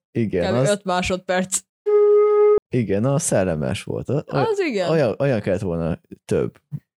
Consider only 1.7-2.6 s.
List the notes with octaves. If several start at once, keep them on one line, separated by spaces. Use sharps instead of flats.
G#4